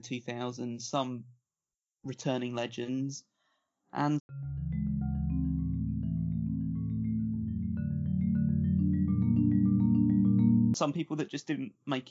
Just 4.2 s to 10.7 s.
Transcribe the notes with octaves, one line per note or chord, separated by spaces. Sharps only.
C#3
D2
E3
G#3
C#3
D2
E3
C4
E3
A2
A3
C4
E3
A2
A3
C4
E3
A2
A3
A3
D3
F2
F#3
A3
D3
F2
F#3
A3
D3
F2
F#3
D4
G3
A#2
A#3
D4
G3
A#2
A#3
D4
G3
A#2
A#3